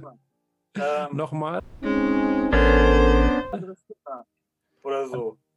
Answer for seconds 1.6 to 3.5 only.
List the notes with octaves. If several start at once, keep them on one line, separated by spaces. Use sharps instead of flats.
G#3 C4 C#4 D#4
A1 B3 C#4 D4 A4 A#4 C5